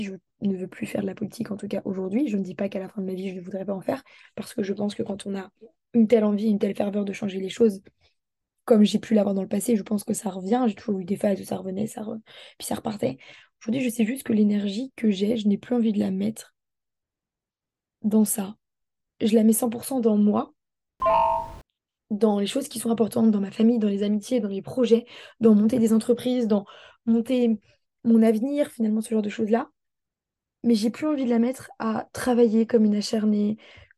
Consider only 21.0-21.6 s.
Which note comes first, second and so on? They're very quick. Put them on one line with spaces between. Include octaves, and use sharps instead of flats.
C6 E5 A5 A#5